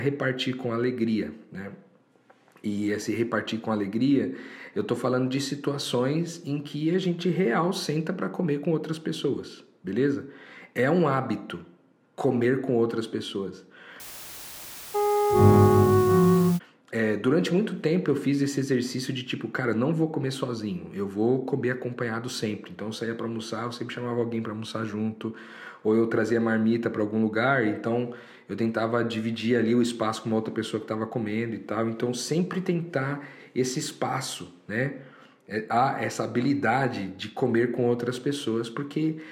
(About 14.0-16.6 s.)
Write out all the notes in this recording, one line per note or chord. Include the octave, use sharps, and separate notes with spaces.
G#4
G1 G#2 F#4
F3